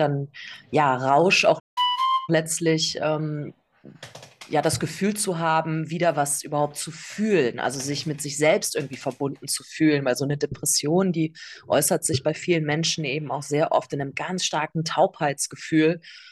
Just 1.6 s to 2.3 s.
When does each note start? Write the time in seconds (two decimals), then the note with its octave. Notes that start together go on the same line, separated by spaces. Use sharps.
1.77 B5
1.98 C6